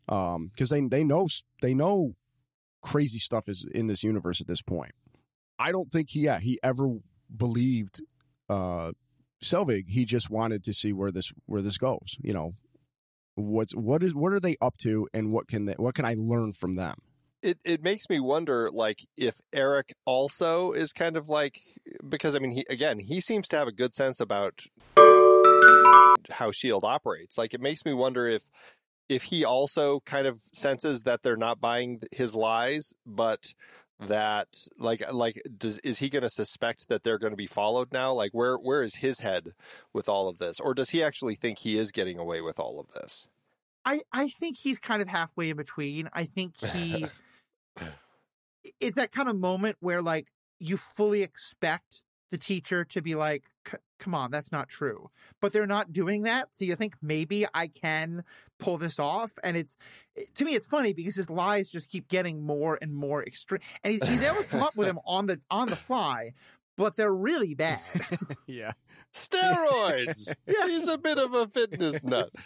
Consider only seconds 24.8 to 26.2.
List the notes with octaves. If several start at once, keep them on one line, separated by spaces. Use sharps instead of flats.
F#4 A4 D5 D6
E6
F#6
E6
B5
D6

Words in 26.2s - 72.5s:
how Shield operates. Like, it makes me wonder if if he also kind of senses that they're not buying his lies, but that like like does is he going to suspect that they're going to be followed now? Like, where where is his head with all of this, or does he actually think he is getting away with all of this? I, I think he's kind of halfway in between. I think he it's that kind of moment where like you fully expect the teacher to be like, "C- come on, that's not true. But they're not doing that. So you think maybe I can pull this off. And it's, to me, it's funny because his lies just keep getting more and more extreme. And he's, he's able to come up with them on the, on the fly, but they're really bad. Yeah, Steroids. yeah, he's a bit of a fitness nut.